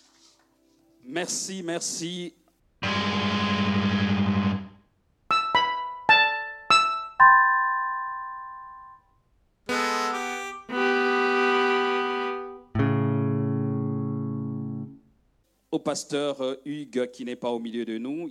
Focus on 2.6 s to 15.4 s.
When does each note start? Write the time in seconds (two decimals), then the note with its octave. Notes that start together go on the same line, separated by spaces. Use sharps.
2.83 G2 G#3
5.31 E6
5.55 B5
6.09 A5
6.71 E6
7.20 G5 B5 C6 G6 A6
9.69 G#3 B3 A4
10.13 G4
10.71 B3 G4
12.75 A2 C#3